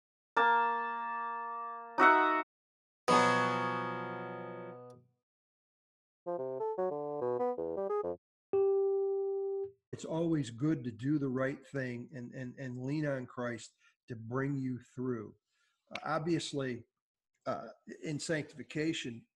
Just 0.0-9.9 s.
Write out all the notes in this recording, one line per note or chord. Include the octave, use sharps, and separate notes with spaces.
A#3 A5
D#4 F#4 E5 F#5
B2 F3 F#3 G#4
F3
C3
A4
F#3
D3
B2
B3
E2
G3
G#4
F2
G4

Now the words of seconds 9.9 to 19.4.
it's always good to do the right thing and and and lean on christ to bring you through. Uh, obviously uh, in sanctification